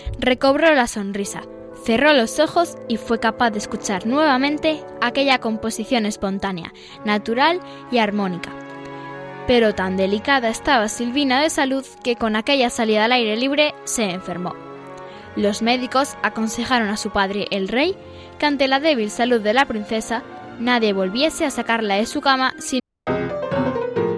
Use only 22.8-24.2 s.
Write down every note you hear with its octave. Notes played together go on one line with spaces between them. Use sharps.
C#2 C3 F3 G#3 D#5
D5
C5
F#1 E2 C3 C#5
C5
A#4
B4
A2 F3 G#3 A#4